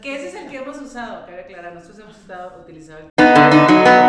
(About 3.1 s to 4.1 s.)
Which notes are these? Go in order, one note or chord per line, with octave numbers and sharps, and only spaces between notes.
B3 D#4
D3
D#4
F#3 D#4
B3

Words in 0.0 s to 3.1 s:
Que ese es el que hemos usado, cabe aclarar. Nosotros hemos estado utilizado el